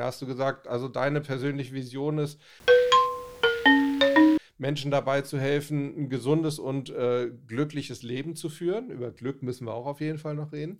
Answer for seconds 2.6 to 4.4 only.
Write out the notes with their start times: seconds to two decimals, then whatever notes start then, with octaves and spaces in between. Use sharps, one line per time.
2.68 B4
2.92 C6
3.43 A#4
3.66 C#4
4.01 C#5
4.16 D#4